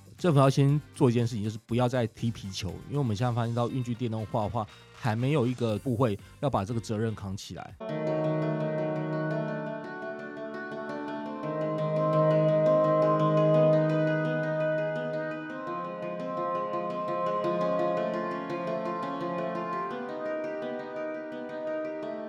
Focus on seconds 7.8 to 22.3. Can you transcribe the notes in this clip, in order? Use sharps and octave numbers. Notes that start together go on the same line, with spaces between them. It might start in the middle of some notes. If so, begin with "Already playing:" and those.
Already playing: F#3 A3
D#3
F#3
D#3
A3
D#3
F#3
D#3
F#4
A3
D4
A3
F#4
A3
D4
A3
F#4
A3
D4
A3
C4
D#3
G#3
D#3
C4
D#3
G#3
D#3
C4
D#3
G#3
D#3
G#4
B3
D#4
B4
G#4
B3
D#4
B4
G#4
B3
D#4
B4
C4
F3
G#3
F3
C4
F3
G#3
F3
C4
F3
G#3
F3
C#4
F3
A3
F4
C#4
F3
A3
F4
C#4
F3
A3
F4
G4
B3
D#4
A#4
G4
B3
D#4
A#4
G4
B3
D#4
A#4
G4
A3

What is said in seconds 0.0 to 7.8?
政府要先做一件事情，就是不要再踢皮球，因为我们现在发现到运具电动化的话，还没有一个部会要把这个责任扛起来。